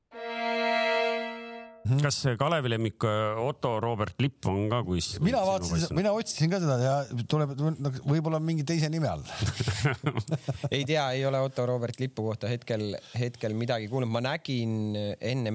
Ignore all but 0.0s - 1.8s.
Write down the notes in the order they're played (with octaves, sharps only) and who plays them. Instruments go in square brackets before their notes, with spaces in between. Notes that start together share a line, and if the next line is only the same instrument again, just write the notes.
[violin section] A#3 E5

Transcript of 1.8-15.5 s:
-hmm. kas Kalevi lemmik äh, Otto Robert Lipp on ka kuskil? mina vaatasin, mina otsisin ka seda ja tuleb võib-olla mingi teise nime all ei tea, ei ole Otto Robert Lippu kohta hetkel, hetkel midagi kuulnud, ma nägin enne